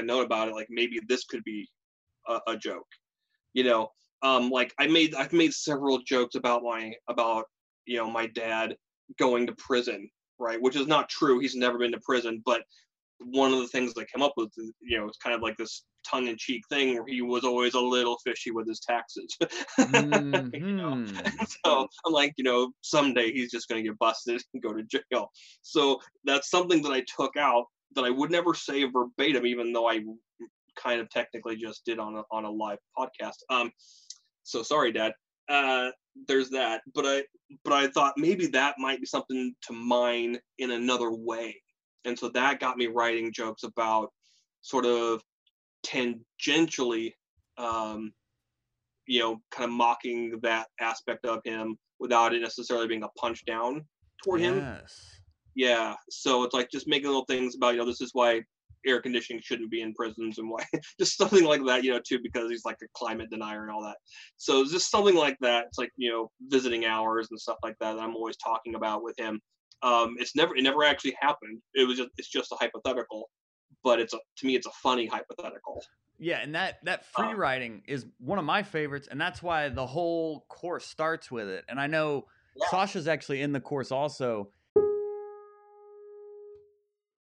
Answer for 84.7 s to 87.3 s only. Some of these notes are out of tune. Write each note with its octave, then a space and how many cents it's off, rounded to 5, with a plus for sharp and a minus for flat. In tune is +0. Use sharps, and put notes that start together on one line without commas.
G#4 -10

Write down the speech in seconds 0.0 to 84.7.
note about it. Like maybe this could be a, a joke, you know. Um, like I made I've made several jokes about my about you know my dad going to prison, right? Which is not true. He's never been to prison, but one of the things I came up with, you know, it's kind of like this tongue-in-cheek thing where he was always a little fishy with his taxes. You know? Mhm. so I'm like, you know, someday he's just going to get busted and go to jail. So that's something that I took out that I would never say verbatim, even though I kind of technically just did on a, on a live podcast. Um, so sorry, Dad. Uh, there's that, but I but I thought maybe that might be something to mine in another way, and so that got me writing jokes about sort of tangentially um, you know, kind of mocking that aspect of him without it necessarily being a punch down toward him. Yes. Yeah. So it's like just making little things about, you know, this is why air conditioning shouldn't be in prisons and why just something like that, you know, too, because he's like a climate denier and all that. So it's just something like that. It's like, you know, visiting hours and stuff like that that I'm always talking about with him. Um, it's never it never actually happened. It was just it's just a hypothetical, but it's a to me it's a funny hypothetical. Yeah, and that that free Uh, writing is one of my favorites, and that's why the whole course starts with it. And I know Yeah. Sasha's actually in the course also.